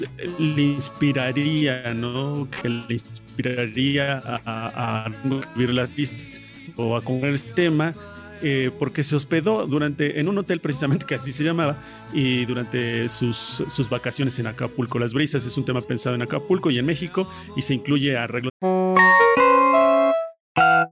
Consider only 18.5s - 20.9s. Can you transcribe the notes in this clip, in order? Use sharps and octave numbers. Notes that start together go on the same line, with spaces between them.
F#3
C#5 A#5
A#4
C#4 B4 C5
E5
E3 F5 F#5